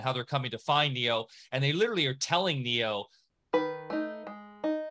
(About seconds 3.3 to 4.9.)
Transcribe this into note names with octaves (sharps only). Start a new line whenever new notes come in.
D#3 B4
A3 D#4
G#3
D#4